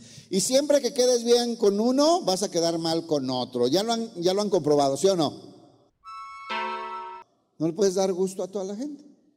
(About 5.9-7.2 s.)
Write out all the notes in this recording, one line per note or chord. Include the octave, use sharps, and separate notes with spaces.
C#6 E6
A3 F#4 C5 A#5 B5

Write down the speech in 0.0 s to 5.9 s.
Y siempre que quedes bien con uno, vas a quedar mal con otro. Ya lo han, ya lo han comprobado, ¿sí o no?